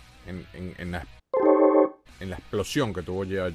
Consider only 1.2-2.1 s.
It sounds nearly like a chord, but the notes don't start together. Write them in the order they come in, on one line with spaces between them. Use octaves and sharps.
C5 A4 G4 D#4 C#5